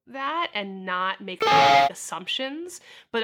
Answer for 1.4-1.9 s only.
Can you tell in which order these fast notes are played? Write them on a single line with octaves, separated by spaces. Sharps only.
A4 G#5 C#5 F#5 F5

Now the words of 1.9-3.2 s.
assumptions, but